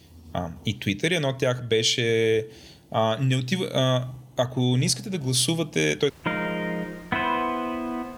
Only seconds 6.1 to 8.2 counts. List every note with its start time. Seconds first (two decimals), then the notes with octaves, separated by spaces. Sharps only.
6.26 F3 G#3 D#4 A#4 F5
7.12 B3 E4 B4 C5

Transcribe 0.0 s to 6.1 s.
а, и Twitter, едно от тях беше а, не отива, а, ако не искате да гласувате, т.е.